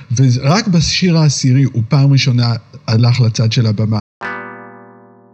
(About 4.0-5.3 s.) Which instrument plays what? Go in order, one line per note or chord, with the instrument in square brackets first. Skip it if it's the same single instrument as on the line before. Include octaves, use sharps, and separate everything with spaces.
[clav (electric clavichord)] A#2 G3 B3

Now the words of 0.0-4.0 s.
ורק בשיר העשירי הוא פעם ראשונה הלך לצד של הבמה.